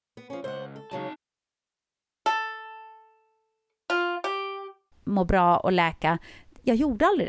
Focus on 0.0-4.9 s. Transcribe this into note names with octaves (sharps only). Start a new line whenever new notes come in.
B3
F3 C#4
C#2 C5 F#5
A4
C#3 F#3 G#3 D#4 A5
A4
F4
G4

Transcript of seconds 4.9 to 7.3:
må bra och läka. Jag gjorde aldrig